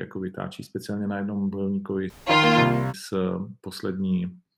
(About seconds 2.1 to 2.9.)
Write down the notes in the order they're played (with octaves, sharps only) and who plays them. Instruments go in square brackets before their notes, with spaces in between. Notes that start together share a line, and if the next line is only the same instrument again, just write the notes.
[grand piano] D#3 [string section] F4
[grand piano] A#3
C2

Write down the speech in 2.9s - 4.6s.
z poslední